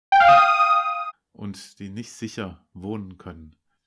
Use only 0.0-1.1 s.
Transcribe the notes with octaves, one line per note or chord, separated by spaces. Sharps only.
G5
F5
D#6